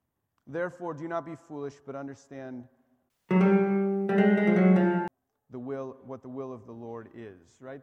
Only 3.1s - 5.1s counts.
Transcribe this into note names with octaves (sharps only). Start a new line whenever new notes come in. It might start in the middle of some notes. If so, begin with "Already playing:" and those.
F#3
G3
G3
G#3
G#3
F3
F#3
F3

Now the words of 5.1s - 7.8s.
the will, what the will of the Lord is. Right?